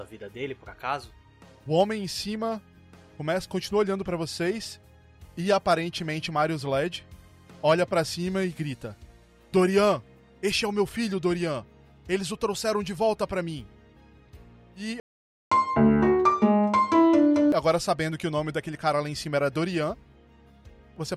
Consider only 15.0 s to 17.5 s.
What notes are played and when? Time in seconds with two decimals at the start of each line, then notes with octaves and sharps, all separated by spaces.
15.51 C6
15.76 D2
16.02 F#4
16.25 D6
16.42 G#3
16.74 C6
16.92 E4
17.13 D4
17.36 D4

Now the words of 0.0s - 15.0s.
vida dele, por acaso? O homem em cima começa, continua olhando para vocês e aparentemente Marius Led olha para cima e grita: Dorian, este é o meu filho, Dorian. Eles o trouxeram de volta para mim. E